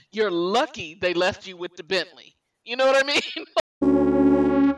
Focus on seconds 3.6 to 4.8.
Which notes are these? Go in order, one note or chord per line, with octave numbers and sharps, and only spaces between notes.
D2 C#4